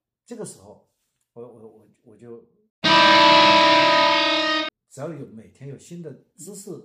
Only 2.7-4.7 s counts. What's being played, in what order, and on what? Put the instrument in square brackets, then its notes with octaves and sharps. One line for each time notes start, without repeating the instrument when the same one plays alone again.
[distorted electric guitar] D#4 D5 [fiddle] E4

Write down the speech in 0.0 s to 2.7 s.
这个时候，我我我我就